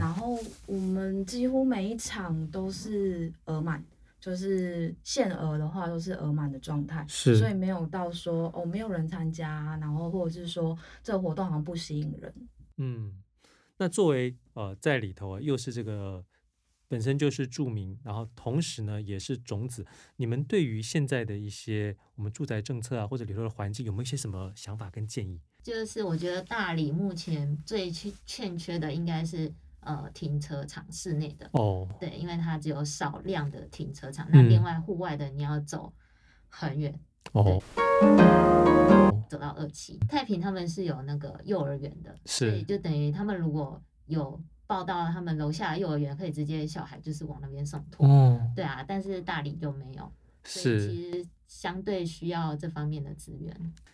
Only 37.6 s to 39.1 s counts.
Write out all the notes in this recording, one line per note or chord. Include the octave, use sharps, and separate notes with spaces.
A#4 C#5
G#3 D4
D#2 F3 G#4 D#5 G6
D#4 C#5 B5
G3 A#3 G4 G#4 C5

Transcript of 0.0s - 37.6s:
然后我们几乎每一场都是额满，就是限额的话都是额满的状态。是。所以没有到说哦没有人参加，然后或者是说这个活动好像不吸引人。嗯。那作为呃在里头啊，又是这个本身就是著名，然后同时呢也是种子。你们对于现在的一些我们住宅政策啊，或者里头的环境，有没有一些什么想法跟建议？就是我觉得大理目前最欠欠缺的应该是呃停车场室内的哦，对，因为它只有少量的停车场。那另外户外的你要走很远哦，